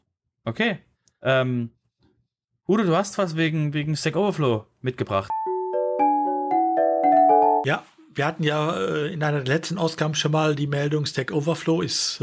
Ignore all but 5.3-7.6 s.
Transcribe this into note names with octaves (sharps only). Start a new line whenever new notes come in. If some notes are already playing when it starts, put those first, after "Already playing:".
Already playing: A5
F#4
B4 D5
D4 G#5
F#4 C#5
E4 F#5
B4 D5 E5
D4 F#5
E5
F#5
A4 C#5 G#5
A5